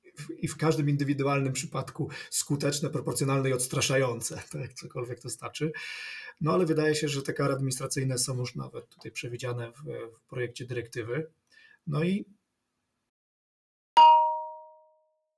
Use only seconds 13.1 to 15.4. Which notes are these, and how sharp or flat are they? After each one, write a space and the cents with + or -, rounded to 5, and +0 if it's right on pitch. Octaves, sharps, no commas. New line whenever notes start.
D#5 +0 A#5 +20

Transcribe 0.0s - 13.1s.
i w każdym indywidualnym przypadku skuteczne, proporcjonalne i odstraszające, tak, cokolwiek to znaczy. No ale wydaje się, że te kary administracyjne są już nawet tutaj przewidziane w, w projekcie dyrektywy. No i